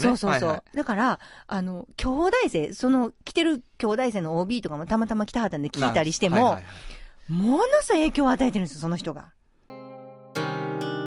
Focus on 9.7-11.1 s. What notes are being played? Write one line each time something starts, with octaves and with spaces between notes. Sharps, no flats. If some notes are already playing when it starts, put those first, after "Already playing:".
Already playing: C3 G#3 C4
C3 D#3 G3 C#4
D4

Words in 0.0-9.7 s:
そうそうそう。はいはいだから、あの、兄弟生、その、来てる兄弟生の OB とかもたまたま来たはったんで聞いたりしても、はいはいはい ものすごい影響を与えてるんですよ、その人が。